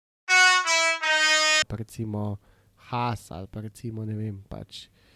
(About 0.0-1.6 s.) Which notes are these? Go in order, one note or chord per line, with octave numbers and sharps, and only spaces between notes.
F#4
E4
D#4